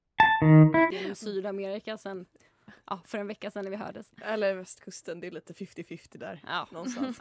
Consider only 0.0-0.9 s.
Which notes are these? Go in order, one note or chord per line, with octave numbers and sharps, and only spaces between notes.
A5
D#3
E4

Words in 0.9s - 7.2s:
genom Sydamerika sen, ja, för en vecka sedan när vi hördes. Eller västkusten, det är lite 50-50 där Ja. någonstans.